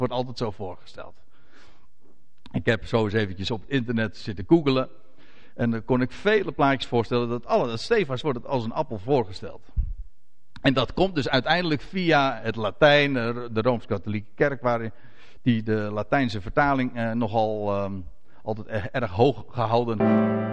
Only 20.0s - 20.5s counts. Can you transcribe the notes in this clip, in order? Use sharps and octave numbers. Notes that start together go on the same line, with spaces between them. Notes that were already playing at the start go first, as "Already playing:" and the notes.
Already playing: A2 G3 C4 E4 G4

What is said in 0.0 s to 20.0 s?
wordt altijd zo voorgesteld. Ik heb zo eens eventjes op het internet zitten googelen. En dan kon ik vele plaatjes voorstellen dat alle, dat stevast wordt als een appel voorgesteld. En dat komt dus uiteindelijk via het Latijn, de Rooms-Katholieke Kerk, waarin die de Latijnse vertaling eh, nogal eh, altijd erg hoog gehouden